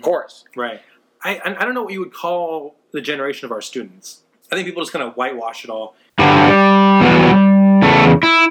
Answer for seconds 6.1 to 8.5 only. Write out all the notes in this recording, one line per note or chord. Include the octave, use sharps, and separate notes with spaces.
G2 D3 F#3 G3
E2 B2 F#3
E2 C#3 A3
E4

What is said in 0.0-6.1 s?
course. Right. I, I I don't know what you would call the generation of our students. I think people just kind of whitewash it all.